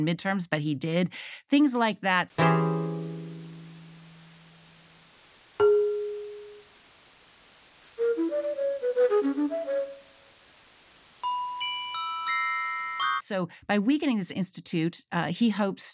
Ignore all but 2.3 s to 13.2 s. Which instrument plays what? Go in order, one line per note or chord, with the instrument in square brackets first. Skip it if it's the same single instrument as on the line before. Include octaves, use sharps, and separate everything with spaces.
[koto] E3 C4 C#4 G4 G#4 C5
[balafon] G#4
[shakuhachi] A#4
E4
D5
D5
C#5
B4
B4
G#4
C#4
D4
E5
C#5
[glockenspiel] B5
D7 F#7
E6
E6 A#6 C7
C#6 D#6 F#6 G6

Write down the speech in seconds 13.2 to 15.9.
So by weakening this institute, uh, he hopes